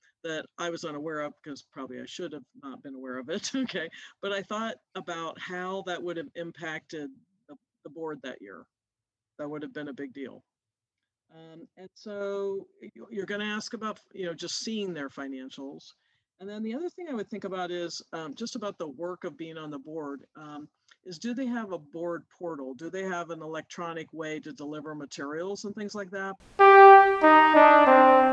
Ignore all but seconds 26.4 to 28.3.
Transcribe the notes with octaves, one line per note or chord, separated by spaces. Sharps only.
G4
D#4
D4
C4